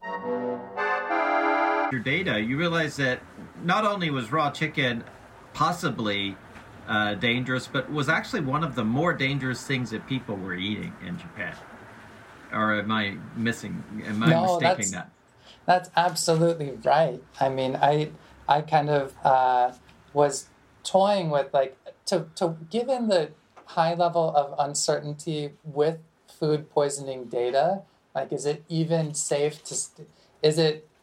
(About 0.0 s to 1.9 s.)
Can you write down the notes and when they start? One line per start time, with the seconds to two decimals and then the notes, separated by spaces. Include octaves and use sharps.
0.02 G2 F#3 A3 A#5
0.19 G2 B2
0.77 G#4 C5 D5 F#5 A5
1.10 D4 E4 G#4 F5 G5